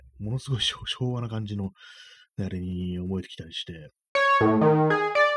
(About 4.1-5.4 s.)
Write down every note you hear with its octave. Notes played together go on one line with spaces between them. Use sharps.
C#5
A2
D#3
G#4
D5